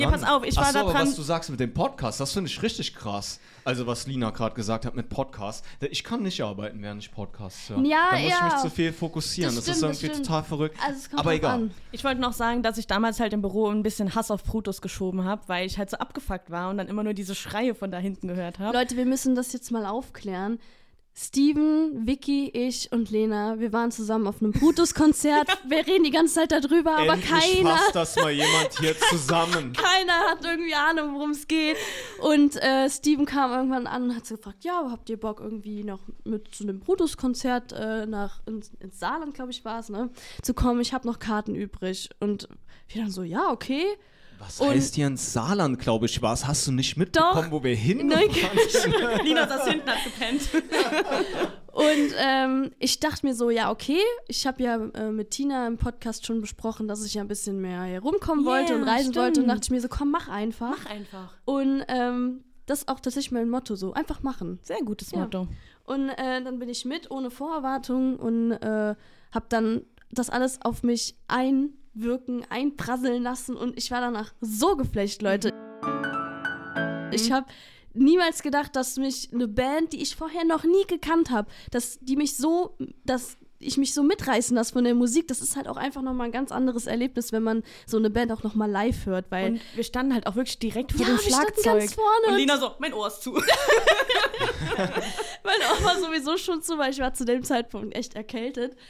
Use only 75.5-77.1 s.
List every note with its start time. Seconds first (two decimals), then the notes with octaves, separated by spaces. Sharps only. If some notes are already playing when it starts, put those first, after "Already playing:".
Already playing: A3 C#4
75.82 D3 A3 C#4 D6
76.04 F#6
76.13 E6
76.45 F#6
76.75 E3 A3 C#4 G6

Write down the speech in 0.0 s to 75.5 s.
Nee, pass auf, ich war Ach so, da aber was du sagst mit dem Podcast, das finde ich richtig krass. Also was Lina gerade gesagt hat mit Podcast. Ich kann nicht arbeiten, während ich Podcasts höre. Ja, da muss ich ja. mich zu viel fokussieren. Das, Das ist stimmt, das irgendwie total verrückt. Also aber egal. an. Ich wollte noch sagen, dass ich damals halt im Büro ein bisschen Hass auf Brutus geschoben habe, weil ich halt so abgefuckt war und dann immer nur diese Schreie von da hinten gehört habe. Leute, wir müssen das jetzt mal aufklären. Steven, Vicky, ich und Lena, wir waren zusammen auf einem Brutus-Konzert. wir reden die ganze Zeit darüber, aber Endlich keiner, fasst das mal jemand hier zusammen. keiner hat irgendwie Ahnung, worum es geht. Und äh, Steven kam irgendwann an und hat so gefragt, ja, habt ihr Bock irgendwie noch mit zu einem Brutus-Konzert äh, nach ins, ins Saarland, glaube ich, war es, ne, zu kommen? Ich habe noch Karten übrig. Und wir dann so, ja, okay. Was Und- heißt hier in Saarland, glaube ich, was? Hast du nicht mitbekommen, Doch. wo wir hin? Nein. Lina saß hinten, hat gepennt. Und ähm, ich dachte mir so, ja, okay, ich habe ja äh, mit Tina im Podcast schon besprochen, dass ich ja ein bisschen mehr hier rumkommen Ja, wollte und reisen stimmt. wollte. Und dachte ich mir so, komm, mach einfach. Mach einfach. Und ähm, das ist auch tatsächlich mein Motto so, einfach machen. Sehr gutes Ja. Motto. Und äh, dann bin ich mit, ohne Vorerwartung und äh, habe dann das alles auf mich einwirken, einprasseln lassen und ich war danach so geflecht, Leute.